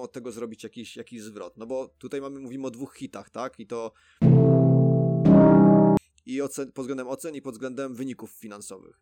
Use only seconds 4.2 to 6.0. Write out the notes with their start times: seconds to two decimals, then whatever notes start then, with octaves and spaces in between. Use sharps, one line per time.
4.22 C3 E3 A3
5.25 E3 G3 C#4 D#4